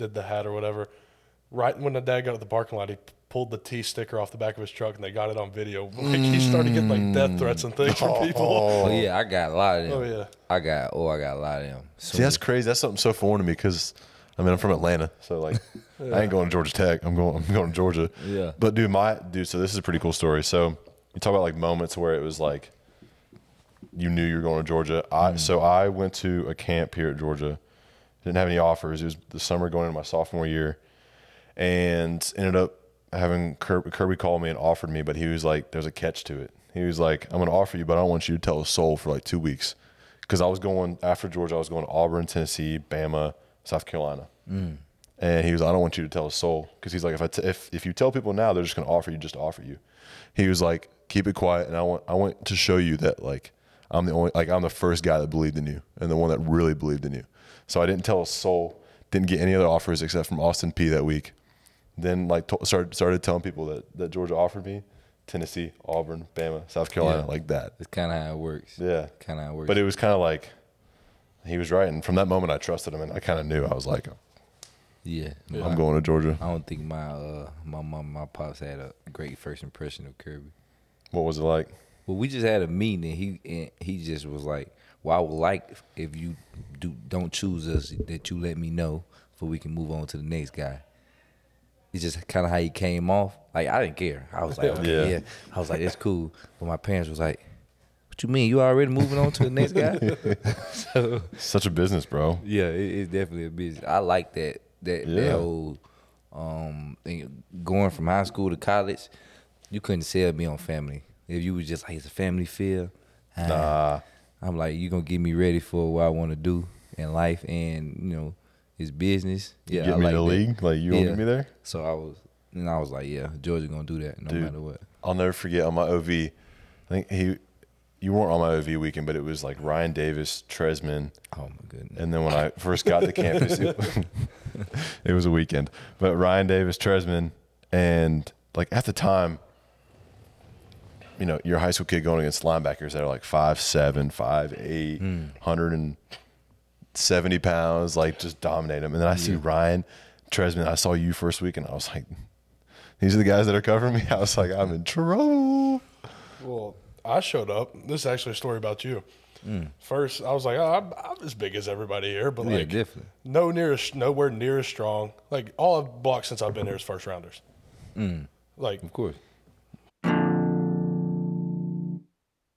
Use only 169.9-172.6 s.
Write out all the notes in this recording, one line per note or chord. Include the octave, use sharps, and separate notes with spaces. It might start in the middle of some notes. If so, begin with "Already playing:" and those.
F2 A#2 D3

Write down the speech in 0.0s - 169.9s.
did the hat or whatever. Right when the dad got to the parking lot, he pulled the T sticker off the back of his truck, and they got it on video. Like he started getting like death threats and things from mm. people. Oh. oh yeah, I got a lot of them. Oh, yeah. I got oh I got a lot of them. So See, that's crazy. That's something so foreign to me because I mean I'm from Atlanta, so like I ain't going to Georgia Tech. I'm going. I'm going to Georgia. Yeah. But dude, my dude. So this is a pretty cool story. So you talk about like moments where it was like you knew you were going to Georgia. I mm-hmm. so I went to a camp here at Georgia. Didn't have any offers. It was the summer going into my sophomore year, and ended up having Kirby, Kirby call me and offered me, but he was like, "There's a catch to it." He was like, "I'm going to offer you, but I don't want you to tell a soul for like two weeks." Because I was going after Georgia, I was going to Auburn, Tennessee, Bama, South Carolina. And he was, I don't want you to tell a soul because he's like, if I t- if if you tell people now, they're just going to offer you just offer you. He was like, keep it quiet, and I want I want to show you that like I'm the only like I'm the first guy that believed in you and the one that really believed in you. So I didn't tell a soul, didn't get any other offers except from Austin Peay that week. Then like to, started started telling people that that Georgia offered me, Tennessee, Auburn, Bama, South Carolina, Yeah. like that. It's kind of how it works. Yeah, kind of how it works. but it was kind of like he was right, and from that moment I trusted him, and I kind of knew I was like, yeah, I'm going to Georgia. I don't think my uh my mom my pops had a great first impression of Kirby. What was it like? Well, we just had a meeting and he and he just was like, "Well, I would like if you do don't choose us that you let me know so we can move on to the next guy." It's just kind of how he came off. Like I didn't care. I was like, okay, Yeah. yeah. I was like, it's cool. But my parents was like, "What you mean? You already moving on to the next guy?" so Such a business, bro. yeah, it, it's definitely a business. I like that that Yeah. that whole um thing. going from high school to college. You couldn't sell me on family. If you was just like it's a family feel, ah, Nah, I'm like you gonna get me ready for what I want to do in life, and you know it's business. Yeah, get I me like the that. league, like you gonna Yeah. get me there. So I was, and I was like, yeah, Georgia gonna do that no Dude. matter what. I'll never forget on my OV. I think he, you weren't on my OV weekend, but it was like Rian Davis, Trezmen, Oh my goodness. and then when I first got to campus, it, it was a weekend. But Rian Davis, Trezmen, and like at the time, you know, you're a high school kid going against linebackers that are like five seven, five eight, hmm. hundred and seventy pounds, like just dominate them. And then I see Rian Trezmen. I saw you first week, and I was like, these are the guys that are covering me. I was like, I'm in trouble. Well, I showed up. This is actually a story about you. First, I was like, oh, I'm, I'm as big as everybody here, but Yeah, like, definitely. no near nowhere near as strong. Like all I've blocked since I've been here is first rounders. Like Of course.